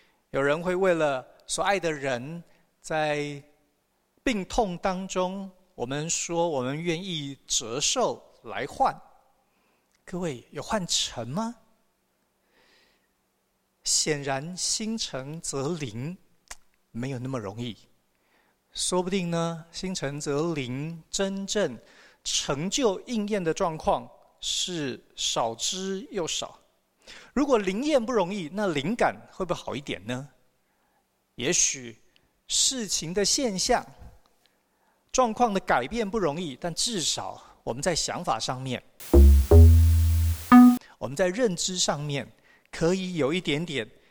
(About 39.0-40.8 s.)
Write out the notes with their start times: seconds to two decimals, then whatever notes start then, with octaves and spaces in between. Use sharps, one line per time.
39.14 C#2
39.51 E2
40.52 B3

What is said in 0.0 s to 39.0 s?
有人会为了所爱的人，在病痛当中，我们说我们愿意折寿来换。各位有换成吗？显然心诚则灵，没有那么容易。说不定呢，心诚则灵，真正成就应验的状况是少之又少。如果灵验不容易，那灵感会不会好一点呢？也许事情的现象、状况的改变不容易，但至少我们在想法上面，